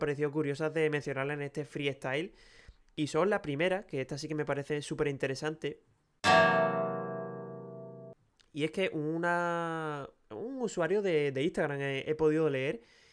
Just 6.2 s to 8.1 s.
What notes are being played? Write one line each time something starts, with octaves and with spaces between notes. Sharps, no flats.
C3 E3 F#3 A#3 A4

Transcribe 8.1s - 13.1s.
Y es que una, un usuario de, de Instagram he, he podido leer.